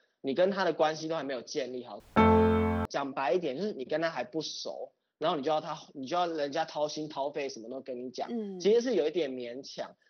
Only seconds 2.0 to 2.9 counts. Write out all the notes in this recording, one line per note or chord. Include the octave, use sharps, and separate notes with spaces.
F2 A3 A4